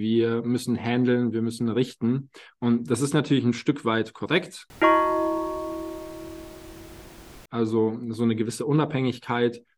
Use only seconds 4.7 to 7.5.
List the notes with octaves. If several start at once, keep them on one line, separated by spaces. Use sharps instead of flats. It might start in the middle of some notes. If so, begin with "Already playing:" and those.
E4 F#4 D#5 A#5 C#6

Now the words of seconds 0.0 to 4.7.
Wir müssen handeln, wir müssen richten. Und das ist natürlich ein Stück weit korrekt.